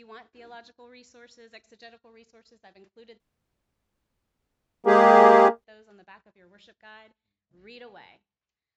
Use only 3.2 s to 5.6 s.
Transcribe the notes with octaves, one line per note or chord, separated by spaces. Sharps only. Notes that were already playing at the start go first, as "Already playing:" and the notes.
G#3 A#3 G4 G#4